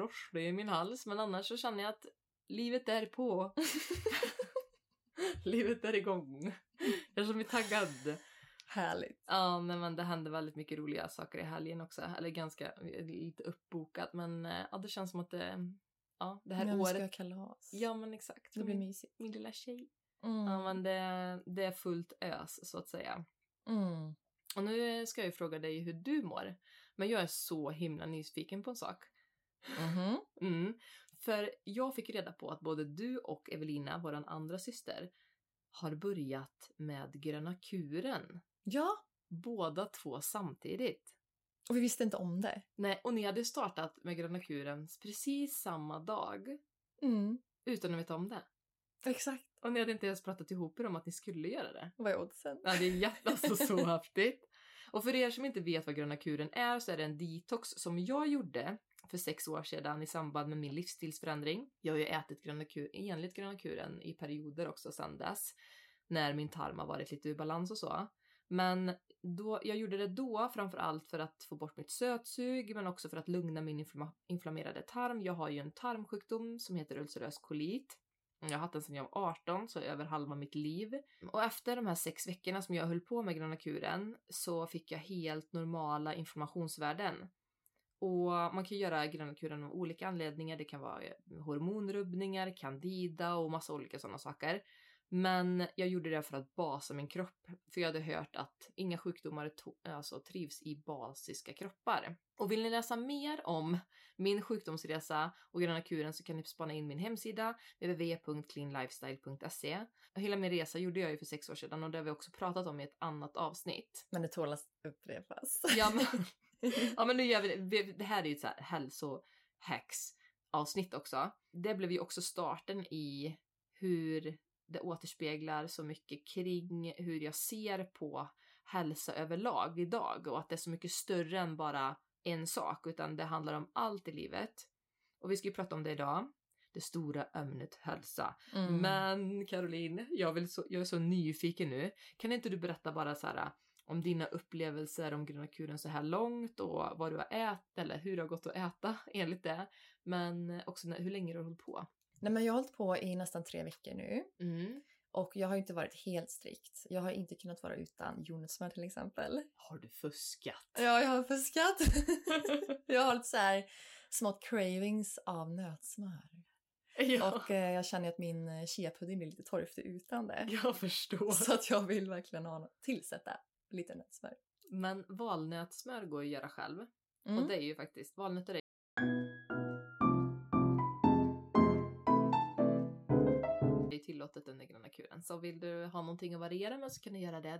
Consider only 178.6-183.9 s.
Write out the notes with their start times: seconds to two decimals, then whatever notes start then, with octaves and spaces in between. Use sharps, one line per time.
178.97 B2 B3 E4 G#6
179.50 B2 B3 E4 F6
180.00 C2 C3 F3 D6
180.53 C2 C3 F3 D6
180.78 B5
181.04 F2 C3 G#3 A5
181.55 F2 C3 G#3 C6
182.07 C3 E3 A3 B5
182.33 A5
182.58 C3 E3 A3 D5
183.09 D2 D3 G#3 C4 B4
183.27 C5
183.43 E5
183.61 D2 D3 G#3 C4